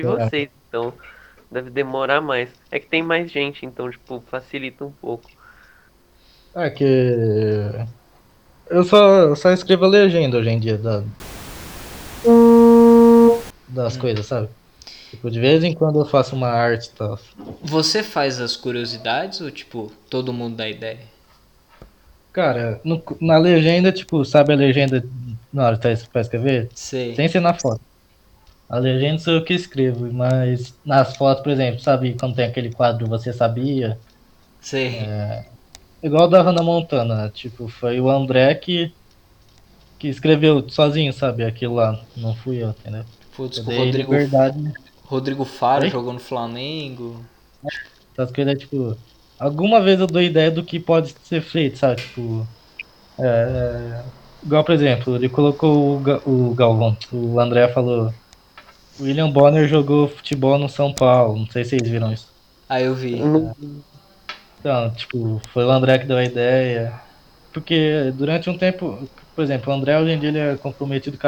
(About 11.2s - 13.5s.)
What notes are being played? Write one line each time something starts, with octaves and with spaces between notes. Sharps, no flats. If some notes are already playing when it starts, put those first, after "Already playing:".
A#3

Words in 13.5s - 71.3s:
das coisas, sabe? Tipo, de vez em quando eu faço uma arte e tal. Você faz as curiosidades ou, tipo, todo mundo dá ideia? Cara, no- na legenda, tipo, sabe a legenda na hora que tá pra escrever? Sei. Sem ser na foto. A legenda sou eu que escrevo, mas nas fotos, por exemplo, sabe quando tem aquele quadro Você Sabia? Sei. Igual o da Hannah Montana, tipo, foi o André que, que escreveu sozinho, sabe? Aquilo lá, não fui eu, entendeu? Putz, Eu o Rodrigo, liberdade. Rodrigo Faro Oi? jogou no Flamengo. Essas coisas, tipo, alguma vez eu dou ideia do que pode ser feito, sabe? Tipo. É, igual, por exemplo, ele colocou o, o Galvão, o André falou. William Bonner jogou futebol no São Paulo, não sei se vocês viram isso. Aí eu vi. Não- Então, tipo, foi o André que deu a ideia. Porque durante um tempo, por exemplo, o André hoje em dia ele é comprometido com